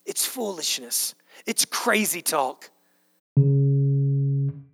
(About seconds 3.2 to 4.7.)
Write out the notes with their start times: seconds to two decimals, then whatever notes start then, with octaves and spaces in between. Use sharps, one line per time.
3.37 C#3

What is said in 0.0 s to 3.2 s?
It's foolishness. It's crazy talk.